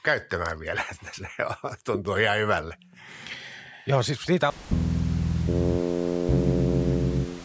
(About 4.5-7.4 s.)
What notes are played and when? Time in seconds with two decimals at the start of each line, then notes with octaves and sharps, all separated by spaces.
4.71 E1 B1 E2
5.48 F2
6.29 C2 C#3 F#3